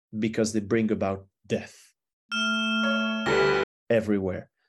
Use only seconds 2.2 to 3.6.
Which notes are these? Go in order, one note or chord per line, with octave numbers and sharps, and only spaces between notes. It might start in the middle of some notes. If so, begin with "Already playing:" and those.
A3 F6 E7
C#5
D2 G3 G4 A4 B4 A#6